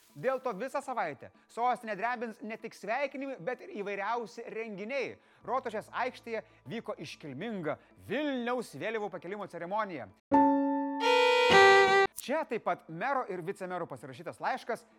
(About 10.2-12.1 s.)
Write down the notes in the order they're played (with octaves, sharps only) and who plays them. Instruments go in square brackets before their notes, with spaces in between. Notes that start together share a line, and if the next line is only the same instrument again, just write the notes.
[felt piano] C#4 A5
[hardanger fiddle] A#4 B4
[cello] G4